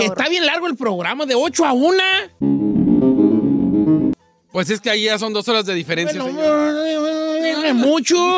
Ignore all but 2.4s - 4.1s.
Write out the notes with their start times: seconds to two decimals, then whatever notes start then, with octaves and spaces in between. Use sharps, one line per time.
2.41 C#2
2.59 G#2
2.73 D1
2.86 A#1
3.01 C3
3.17 G#2
3.30 A2
3.41 C#2
3.58 F#1
3.73 G#2
3.86 D#3
4.00 C2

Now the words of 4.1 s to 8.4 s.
Pues es que ahí ya son dos horas de diferencia, Bueno, señor. Es mucho.